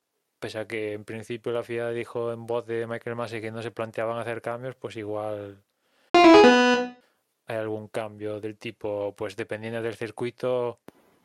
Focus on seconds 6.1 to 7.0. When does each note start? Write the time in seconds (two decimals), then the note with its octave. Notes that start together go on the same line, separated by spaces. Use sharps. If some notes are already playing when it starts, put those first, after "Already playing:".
6.14 F4
6.24 E4
6.34 G#4
6.44 B3